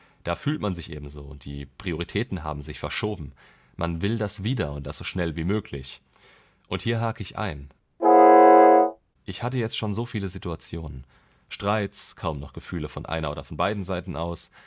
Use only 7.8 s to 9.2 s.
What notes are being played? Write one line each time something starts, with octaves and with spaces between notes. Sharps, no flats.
A#3 E4 G#4 C5 C#5 F#5